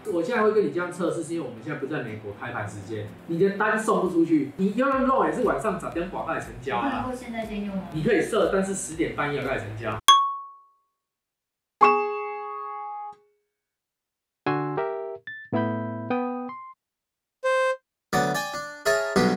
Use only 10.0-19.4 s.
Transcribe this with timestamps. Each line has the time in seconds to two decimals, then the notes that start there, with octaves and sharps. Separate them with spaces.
10.08 C#6
11.81 G#4 C#6 E7
14.46 D3 D4 F#4 G#5 C6 E6
14.77 G4 A#4 E5
15.27 A6
15.52 A2 B3 E4 E5 B5 G6
16.10 B3 G5 D#6
16.49 C6
17.44 C5
18.13 D2 F#3 B3 D5 D6
18.35 D5 G5 G#5
18.54 D4
18.86 G#4 A#4 C#5 E5 A5
19.16 B1 G2 B2 F#3 G4 C5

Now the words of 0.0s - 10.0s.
我现在会跟你这样测试，是因为我们现在不在美国开盘时间，你的单送不出去。你要用也是晚上早点广告成交啊。不能够现在先用吗？你可以设，但是十点半夜要开始成交。